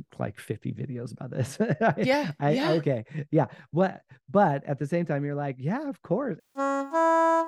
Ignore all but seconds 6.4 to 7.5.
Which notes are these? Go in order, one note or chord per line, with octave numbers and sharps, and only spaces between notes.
C#4
E4